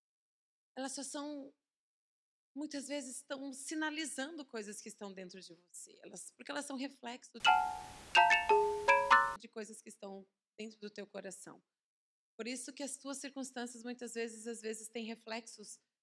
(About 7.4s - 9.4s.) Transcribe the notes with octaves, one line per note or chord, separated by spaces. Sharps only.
F#5 G#5 A5 F6 E7 F#7
F5 A5 A#5 G6 E7 F7
A6 C#7 E7 F7
G#4 A5
C#5 A#5 B5 G#6 D7 E7
A#5 C6 D6 E6 F#6 A6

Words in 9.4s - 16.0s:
de coisas que estão dentro do teu coração. Por isso que as tuas circunstâncias, muitas vezes, às vezes, têm reflexos